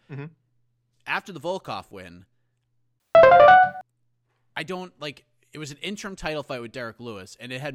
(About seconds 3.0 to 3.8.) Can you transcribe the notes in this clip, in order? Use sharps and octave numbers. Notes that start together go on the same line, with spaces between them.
E5
C5
F5
D5
F#5